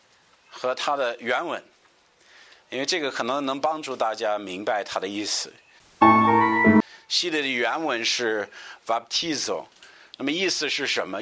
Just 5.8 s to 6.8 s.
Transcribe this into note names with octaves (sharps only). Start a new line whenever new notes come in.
A2 A5 C#6
A#4
B5
G#2 A3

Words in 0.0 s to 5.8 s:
和它的原文，因为这个可能能帮助大家明白它的意思。